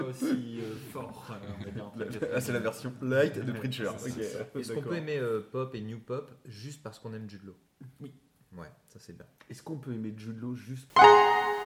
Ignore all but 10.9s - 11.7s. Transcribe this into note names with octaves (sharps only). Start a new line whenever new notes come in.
G#4 F#5 A#5 C6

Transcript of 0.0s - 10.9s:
aussi euh, fort, euh, Ah, c'est la version light de Preacher. Est-ce qu'on peut aimer euh, pop et new pop juste parce qu'on aime Jude Law? Oui. Ouais, ça c'est bien. Est-ce qu'on peut aimer Jude Law juste